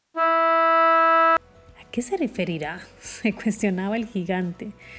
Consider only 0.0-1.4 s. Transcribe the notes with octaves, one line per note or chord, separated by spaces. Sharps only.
E4